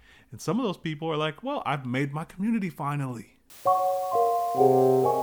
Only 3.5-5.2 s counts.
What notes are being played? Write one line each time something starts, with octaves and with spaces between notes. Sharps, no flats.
C#5 F#5 C#6
A#4 F5 C6
C3 G#4 C#5 F#5
A#4 D#5 G#5 C#6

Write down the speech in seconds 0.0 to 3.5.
And some of those people are like, well, I've made my community finally.